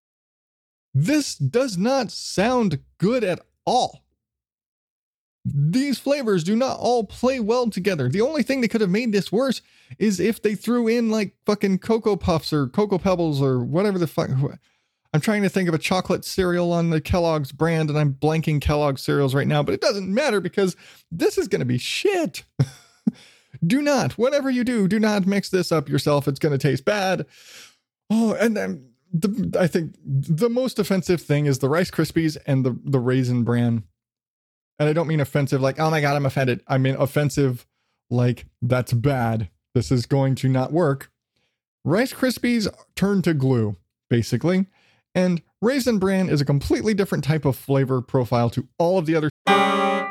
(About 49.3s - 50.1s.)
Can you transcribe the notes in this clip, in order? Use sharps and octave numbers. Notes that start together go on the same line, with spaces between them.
G3 G#3 C#4 G4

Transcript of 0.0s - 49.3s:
This does not sound good at all. These flavors do not all play well together. The only thing that could have made this worse is if they threw in like fucking Cocoa Puffs or Cocoa Pebbles or whatever the fuck. I'm trying to think of a chocolate cereal on the Kellogg's brand and I'm blanking Kellogg's cereals right now, but it doesn't matter because this is going to be shit. do not, whatever you do, do not mix this up yourself. It's going to taste bad. Oh, and then the, I think the most offensive thing is the Rice Krispies and the, the Raisin Bran and I don't mean offensive like, oh my God, I'm offended. I mean offensive like, that's bad. This is going to not work. Rice Krispies turn to glue, basically. And Raisin Bran is a completely different type of flavor profile to all of the other